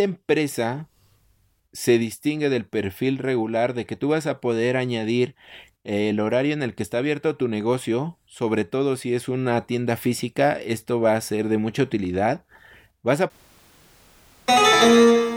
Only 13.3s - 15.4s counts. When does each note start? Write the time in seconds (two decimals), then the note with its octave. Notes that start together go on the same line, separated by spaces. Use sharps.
14.48 B3
14.56 G#4
14.65 A4
14.73 E4
14.81 A#3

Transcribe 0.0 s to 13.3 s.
de empresa se distingue del perfil regular de que tú vas a poder añadir el horario en el que está abierto tu negocio, sobre todo si es una tienda física, esto va a ser de mucha utilidad. Vas a